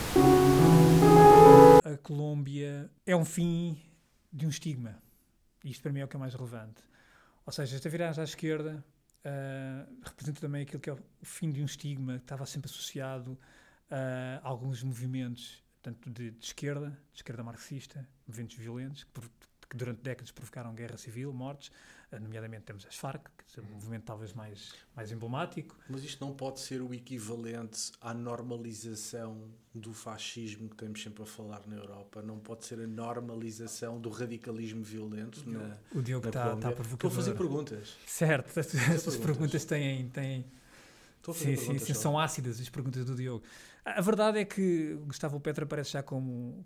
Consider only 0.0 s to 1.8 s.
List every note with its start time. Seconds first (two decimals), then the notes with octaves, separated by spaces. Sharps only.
0.16 C#3 F#4
0.37 C#3
0.59 E3
0.80 E3
1.02 E3 G#4
1.16 G#4
1.24 E3
1.31 A4
1.45 C#3 B4